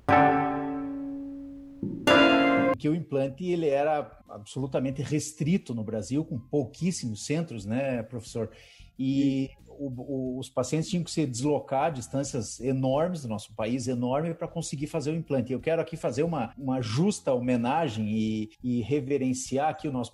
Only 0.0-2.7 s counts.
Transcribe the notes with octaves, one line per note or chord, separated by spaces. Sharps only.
D3 C#4 G4 A4
D3 A#3 C#4 D4 E4 C5 F5